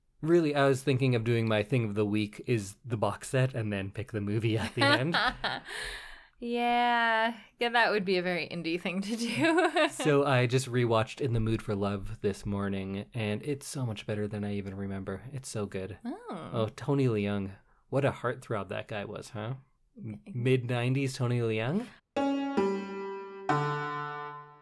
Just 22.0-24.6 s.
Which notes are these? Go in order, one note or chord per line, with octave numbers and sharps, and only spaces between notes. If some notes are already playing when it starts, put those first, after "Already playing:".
C#4
G3
D3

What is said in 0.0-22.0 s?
Really, I was thinking of doing my thing of the week is the box set and then pick the movie at the end. Yeah, yeah, that would be a very indie thing to do. so I just rewatched In the Mood for Love this morning, and it's so much better than I even remember. It's so good. oh, Oh, Tony Leung. What a heartthrob that guy was, huh? Mid 90s Tony Leung?